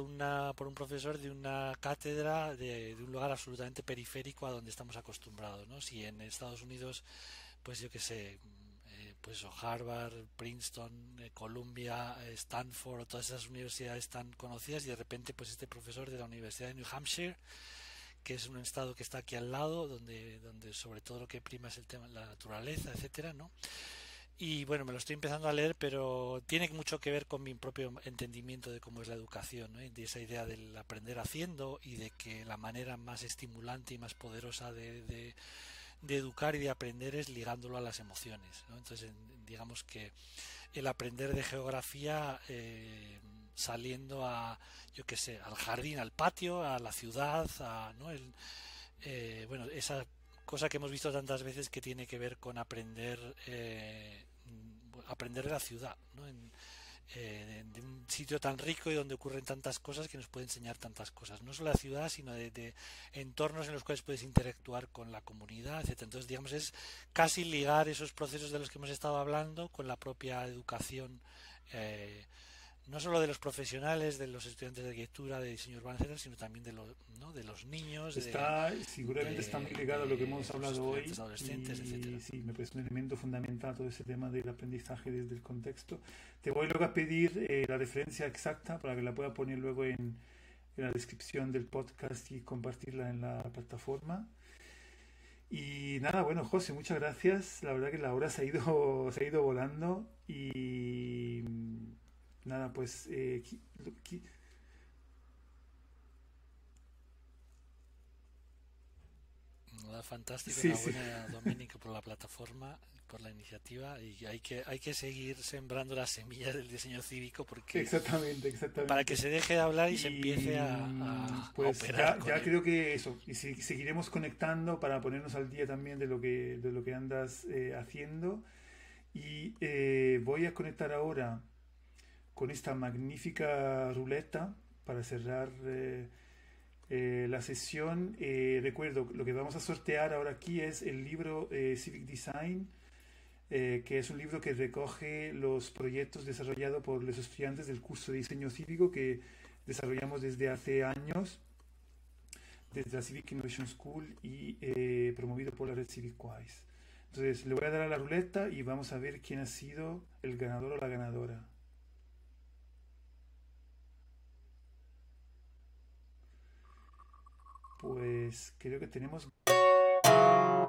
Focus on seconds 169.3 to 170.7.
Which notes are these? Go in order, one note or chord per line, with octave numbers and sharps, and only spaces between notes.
F#4 C#5
C#3 E3 F#3 F4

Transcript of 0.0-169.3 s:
una por un profesor de una cátedra de, un lugar absolutamente periférico a donde estamos acostumbrados, ¿no? Si en Estados Unidos, pues yo qué sé, eh, pues Harvard, Princeton, Columbia, Stanford, todas esas universidades tan conocidas y de repente pues este profesor de la Universidad de New Hampshire que es un estado que está aquí al lado, donde, donde sobre todo lo que prima es el tema la naturaleza, etcétera, ¿no? Y bueno, me lo estoy empezando a leer, pero tiene mucho que ver con mi propio entendimiento de cómo es la educación, de esa idea del aprender haciendo y de que la manera más estimulante y más poderosa de, de, educar y de aprender es ligándolo a las emociones. Entonces, digamos que el aprender de geografía eh, saliendo a, yo qué sé, al jardín, al patio, a la ciudad, a, ¿no? El, eh, bueno, esa cosa que hemos visto tantas veces que tiene que ver con aprender, eh, aprender de la ciudad, ¿no? En, eh, de un sitio tan rico y donde ocurren tantas cosas que nos puede enseñar tantas cosas. No solo la ciudad, sino de, entornos en los cuales puedes interactuar con la comunidad, etc. Entonces, digamos, es casi ligar esos procesos de los que hemos estado hablando con la propia educación. Eh, no solo de los profesionales, de los estudiantes de arquitectura, de diseño urbano, sino también de los, ¿no? de los niños. Está, seguramente está muy ligado a lo que hemos hablado hoy. Adolescentes, y, Sí, me parece un elemento fundamental todo ese tema del aprendizaje desde el contexto. Te voy luego a pedir eh, la referencia exacta para que la pueda poner luego en, en la descripción del podcast y compartirla en la plataforma. Y nada, bueno, José, muchas gracias. La verdad que la hora se ha ido, se ha ido volando y nada, pues eh, fantástico, sí, enhorabuena sí. Dominico por la plataforma, por la iniciativa y hay que hay que seguir sembrando las semillas del diseño cívico porque exactamente, exactamente. para que se deje de hablar y, se empiece a, a pues operar ya, ya creo que eso y seguiremos conectando para ponernos al día también de lo que de lo que andas eh, haciendo y eh, voy a conectar ahora con esta magnífica ruleta para cerrar eh, eh, la sesión. Eh, recuerdo, lo que vamos a sortear ahora aquí es el libro eh, Civic Design, que es un libro que recoge los proyectos desarrollados por los estudiantes del curso de diseño cívico que desarrollamos desde hace años, desde la Civic Innovation School y promovido por la red CivicWise. Entonces, le voy a dar a la ruleta y vamos a ver quién ha sido el ganador o la ganadora. Pues creo que tenemos